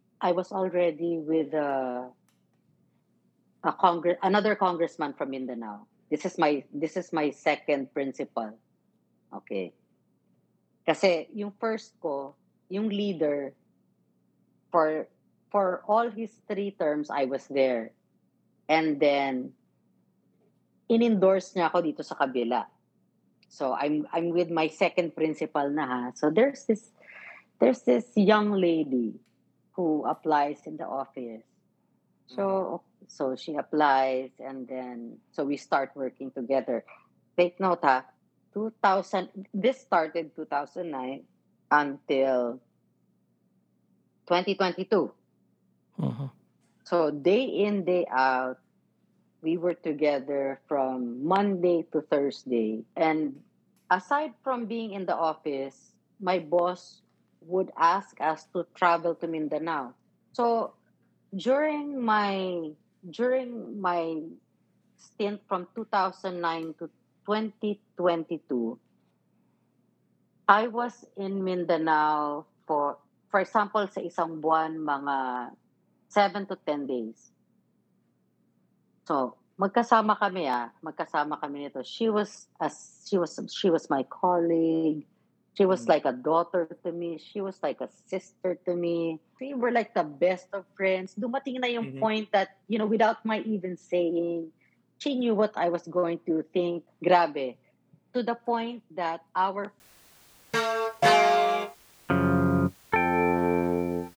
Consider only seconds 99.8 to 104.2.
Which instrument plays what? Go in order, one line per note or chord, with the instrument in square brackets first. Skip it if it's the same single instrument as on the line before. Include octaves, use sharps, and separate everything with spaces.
[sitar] A3
[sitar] F#3 G#3 A#3 [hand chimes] F5
[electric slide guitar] F#2 C#3 F3
[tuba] F2 [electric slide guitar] A4 G5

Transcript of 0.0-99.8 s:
I was already with a, a congress, another congressman from Mindanao. This is my, this is my second principal. Okay. Kasi yung first ko, yung leader, for, for all his three terms, I was there. And then, in-endorse niya ako dito sa kabila. So I'm I'm with my second principal na ha. So there's this there's this young lady who applies in the office. So so she applies and then so we start working together. Take note ha, 2000 this started 2009 until 2022. Mhm. So day in, day out, we were together from Monday to Thursday. And aside from being in the office, my boss would ask us to travel to Mindanao. So during my during my stint from 2009 to 2022, I was in Mindanao for for example sa isang buwan mga 7 to 10 days. So, magkasama kami ah, magkasama kami nito. She was as she was she was my colleague. She was Mm. like a daughter to me. She was like a sister to me. We were like the best of friends. Dumating na yung Mhm. point that, you know, without my even saying, she knew what I was going to think. Grabe. To the point that our